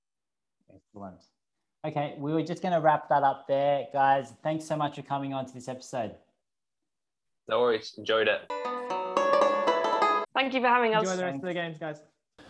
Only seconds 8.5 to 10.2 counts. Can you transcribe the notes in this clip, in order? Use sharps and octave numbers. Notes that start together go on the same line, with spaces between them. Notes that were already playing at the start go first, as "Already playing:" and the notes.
Already playing: D4 B4
B3
F#3
D4 C#5
D5
D4 C#5
E4 B4
A4
E4
G#4